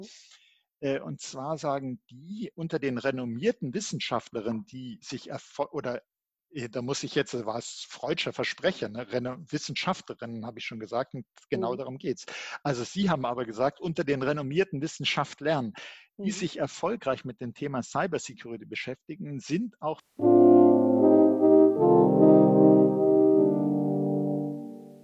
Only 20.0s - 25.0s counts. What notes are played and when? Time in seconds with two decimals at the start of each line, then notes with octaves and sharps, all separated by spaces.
20.20 A2 A3 C4 D4 F4
20.98 D#4 G4
21.38 D#4 G4
21.77 C3 D#3 G3 C4 F4 A4
22.16 D#4 G4
22.56 D#4 G4
22.95 D#4 G4
23.34 D3 G3 A#3 D4